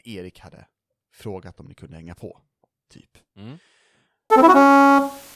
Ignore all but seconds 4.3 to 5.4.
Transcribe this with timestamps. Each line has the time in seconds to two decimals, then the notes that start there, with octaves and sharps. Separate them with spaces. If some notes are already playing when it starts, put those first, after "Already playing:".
4.31 A4
4.37 C4
4.42 E4
4.48 F#4
4.54 C#4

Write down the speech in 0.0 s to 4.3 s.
Erik hade frågat om ni kunde hänga på, typ. Mm.